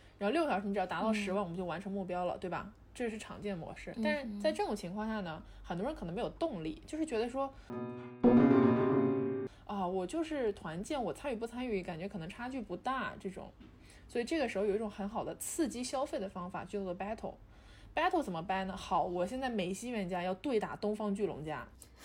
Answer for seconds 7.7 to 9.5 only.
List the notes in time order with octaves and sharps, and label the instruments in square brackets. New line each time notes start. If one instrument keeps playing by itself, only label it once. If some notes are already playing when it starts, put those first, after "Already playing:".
Already playing: [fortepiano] B2
[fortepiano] B2 [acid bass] B3
[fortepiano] C#3
C3
B2
C3
C#3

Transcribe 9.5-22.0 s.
啊，我就是团建，我参与不参与，感觉可能差距不大这种。所以这个时候有一种很好的刺激消费的方法，叫做 battle。battle 怎么掰呢？好，我现在美西园家要对打东方巨龙家，